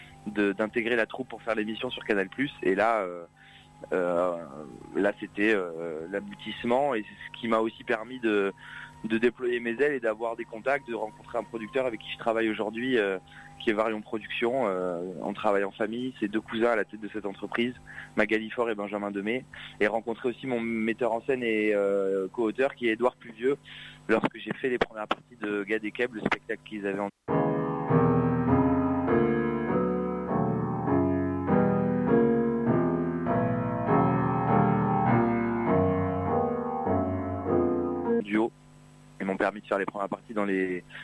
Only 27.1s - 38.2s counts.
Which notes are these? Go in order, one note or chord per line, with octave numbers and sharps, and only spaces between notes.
D#2 C#3 E3 G#3
E1 E2 C3 D#3
F1 F2 C#3
D2 D3 F3 A#3
D2 D3 F#3 B3
E1 D#2 D3 F#3 A3
F#2 C#3 F3
E2 B2 G3 B3 D#4
D2 C#3 F3 A#3 C#4
E2 C3 F3 G#3
B1 A2 E3
E1 D#2 C#3 F#3
E1 D#2 D3 G3
C2 A#2 F3
G1 F#2 D#3
D#2 D#3 G#3 B3
G1 F#2 D3 F#3 A3
F2 D3 F3 G#3 B3
A#3